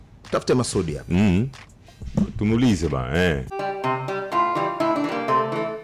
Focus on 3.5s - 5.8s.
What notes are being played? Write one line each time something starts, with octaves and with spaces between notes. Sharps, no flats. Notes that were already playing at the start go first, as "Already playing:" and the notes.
Already playing: G4
G3
C3
G3
A2 F4
E3 G3
A2 E4
D4
E3
G3 A#3
C3 A3
E3 A3